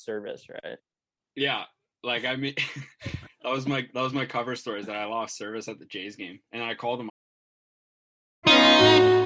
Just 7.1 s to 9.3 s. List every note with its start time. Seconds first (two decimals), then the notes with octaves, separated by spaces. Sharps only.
8.47 B3 C#4 D#4 F4
8.79 A2 F#4